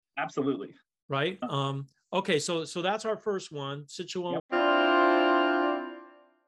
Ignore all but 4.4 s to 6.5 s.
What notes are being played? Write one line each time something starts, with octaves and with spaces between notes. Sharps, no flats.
C4 D4 E4 F4 C5 D5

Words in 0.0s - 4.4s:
Absolutely. Right. Uh-huh. Um, okay. So so that's our first one: situational yep.